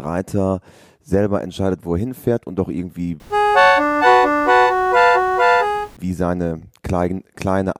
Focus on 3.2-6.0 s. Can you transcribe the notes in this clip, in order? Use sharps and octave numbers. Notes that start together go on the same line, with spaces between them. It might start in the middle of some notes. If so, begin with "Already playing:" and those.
G#4
C#5 F#5 A5
D4
F#4 B4 F#5 A5
D4
F#4 B4 F#5 A5
F#4
B4 F5 A5
F#4
B4 F5 A5
G#4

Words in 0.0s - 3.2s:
Reiter selber entscheidet, wohin fährt und doch irgendwie